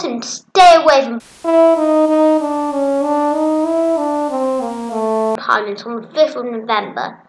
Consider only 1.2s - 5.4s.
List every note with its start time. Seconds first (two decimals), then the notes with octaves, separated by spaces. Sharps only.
1.44 E4
1.77 D#4
2.08 D#4
2.40 D4
2.72 C#4
3.03 D4
3.34 D#4
3.65 E4
3.97 D4
4.30 C4
4.61 A#3
4.92 A3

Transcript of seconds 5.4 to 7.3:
Parliament on the 5th of November.